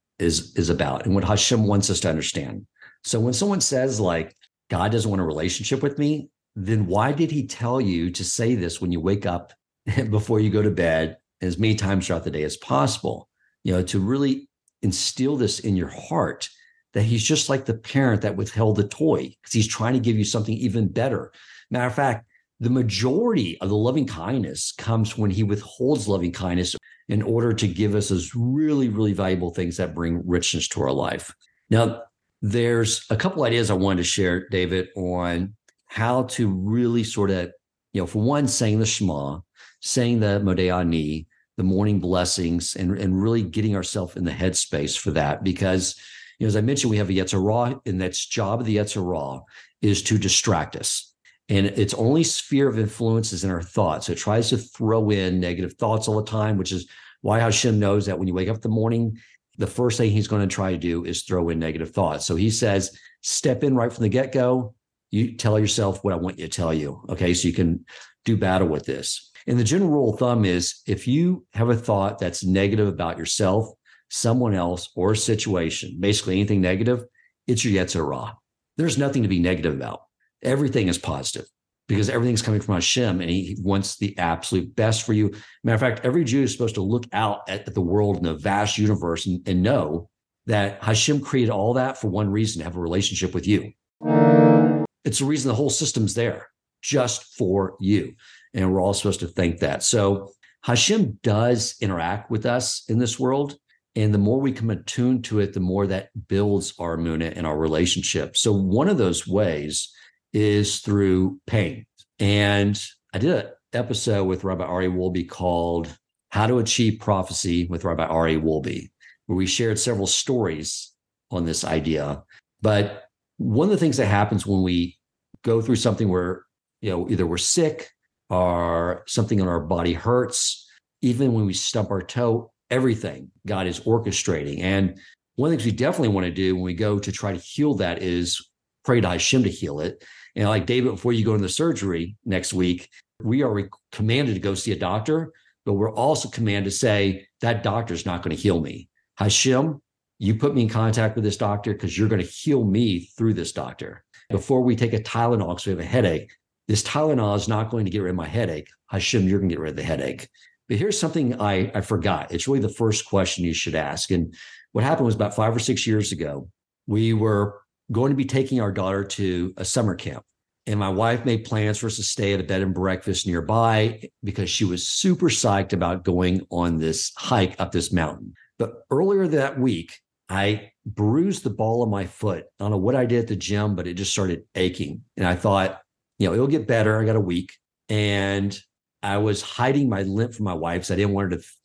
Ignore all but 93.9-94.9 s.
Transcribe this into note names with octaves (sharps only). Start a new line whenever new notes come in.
D3 E3 A#3 D#4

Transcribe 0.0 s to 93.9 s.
is is about and what hashem wants us to understand. So when someone says like god doesn't want a relationship with me then why did he tell you to say this when you wake up before you go to bed as many times throughout the day as possible? You know to really instill this in your heart that he's just like the parent that withheld the toy because he's trying to give you something even better. Matter of fact, the majority of the loving kindness comes when he withholds loving kindness in order to give us those really, really valuable things that bring richness to our life. Now, there's a couple ideas I wanted to share, David, on how to really sort of, you know, for one, saying the Shema, saying the Modeh the morning blessings, and, and really getting ourselves in the headspace for that because you know, as I mentioned, we have a Yetzer and that's job of the Yetzer is to distract us. And its only sphere of influence is in our thoughts. So it tries to throw in negative thoughts all the time, which is why Hashem knows that when you wake up in the morning, the first thing he's going to try to do is throw in negative thoughts. So he says, step in right from the get go. You tell yourself what I want you to tell you. Okay. So you can do battle with this. And the general rule of thumb is if you have a thought that's negative about yourself, someone else, or a situation, basically anything negative, it's your Yetzer Hara. There's nothing to be negative about. Everything is positive because everything's coming from Hashem and he wants the absolute best for you. Matter of fact, every Jew is supposed to look out at, the world and the vast universe and, and know that Hashem created all that for one reason to have a relationship with you.